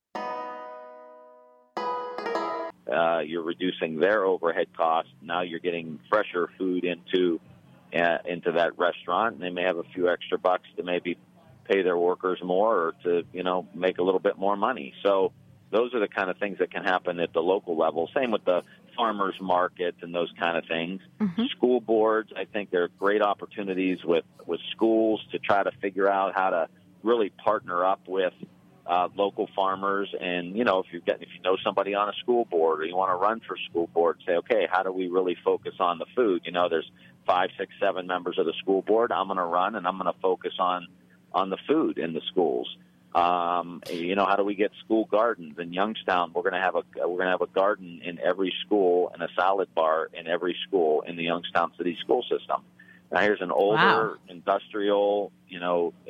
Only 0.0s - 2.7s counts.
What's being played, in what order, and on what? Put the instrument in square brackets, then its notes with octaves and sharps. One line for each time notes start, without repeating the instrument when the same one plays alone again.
[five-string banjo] B3 D#4
G#4 B4
G#4
A#4
E4 G#4